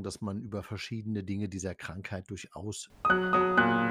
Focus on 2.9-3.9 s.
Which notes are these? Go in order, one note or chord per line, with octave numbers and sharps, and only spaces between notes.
D#6
F#3 F#6
F#3 D#6
A#2 F#6